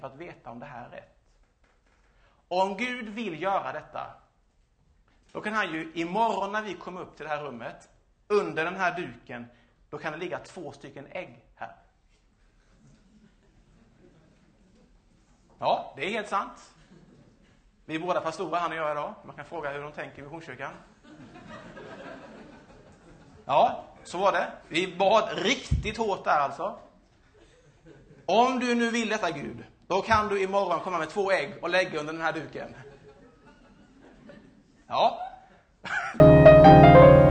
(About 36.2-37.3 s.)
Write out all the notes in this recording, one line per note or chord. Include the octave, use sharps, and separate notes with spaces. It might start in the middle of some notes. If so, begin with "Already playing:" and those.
Already playing: D#2 C#3 F3 D#5
D#5
D#2 C#3 F3 G5
F5
C5
C#5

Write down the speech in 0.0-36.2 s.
för att veta om det här är rätt. Och om Gud vill göra detta, då kan han ju imorgon när vi kommer upp till det här rummet, under den här duken, då kan det ligga två stycken ägg här. Ja, det är helt sant. Vi är båda pastorer, han och jag idag. Man kan fråga hur de tänker i Missionskyrkan. Ja, så var det. Vi bad riktigt hårt där alltså. Om du nu vill detta Gud, då kan du imorgon komma med två ägg och lägga under den här duken. Ja.